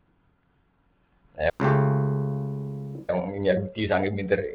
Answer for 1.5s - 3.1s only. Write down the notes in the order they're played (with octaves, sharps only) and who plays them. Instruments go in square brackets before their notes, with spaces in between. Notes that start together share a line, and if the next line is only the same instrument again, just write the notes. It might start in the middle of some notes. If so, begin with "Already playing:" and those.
[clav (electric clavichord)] C#2 C#3 A3 G4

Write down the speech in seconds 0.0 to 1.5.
Eh